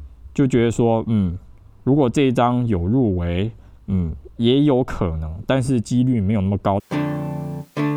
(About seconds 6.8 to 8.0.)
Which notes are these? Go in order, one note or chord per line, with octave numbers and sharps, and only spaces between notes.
F2 D3 A3 D4
D3 A3 D4